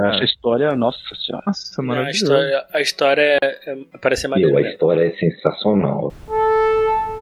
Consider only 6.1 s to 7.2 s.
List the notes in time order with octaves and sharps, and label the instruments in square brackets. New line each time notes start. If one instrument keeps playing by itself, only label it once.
[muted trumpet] A4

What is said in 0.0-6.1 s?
Eu cara? acho a história, nossa senhora. Nossa, a maravilhoso. história, a história é, é, parece maneira. a história é sensacional.